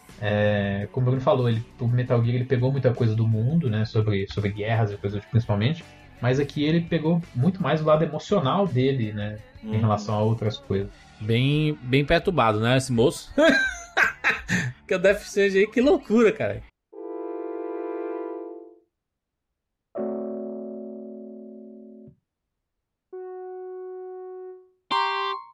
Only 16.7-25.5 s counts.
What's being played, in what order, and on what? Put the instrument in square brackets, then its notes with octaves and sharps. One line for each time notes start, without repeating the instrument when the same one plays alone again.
[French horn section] E4 F4 G4 A4 B4
[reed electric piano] A3 C4 F#4 C#5 D5 E5
[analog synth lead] F#4
[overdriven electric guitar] G4 [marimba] A#5 [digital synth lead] C6 [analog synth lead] C#6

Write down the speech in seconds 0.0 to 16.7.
É, como o Bruno falou, ele, o Metal Gear ele pegou muita coisa do mundo, né? Sobre, sobre guerras e coisas principalmente. Mas aqui ele pegou muito mais o lado emocional dele, né? Em relação a outras coisas. Bem, bem perturbado, né, esse moço? que o Death Stranding aí, que loucura, cara.